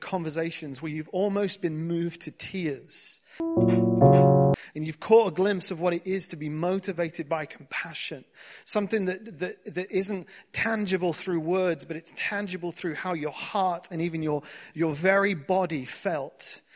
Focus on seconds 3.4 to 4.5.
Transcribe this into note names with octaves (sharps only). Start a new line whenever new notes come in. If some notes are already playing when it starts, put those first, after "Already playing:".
Already playing: E4
A#2 F#3
C#3 F#3 F4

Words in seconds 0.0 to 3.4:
conversations where you've almost been moved to tears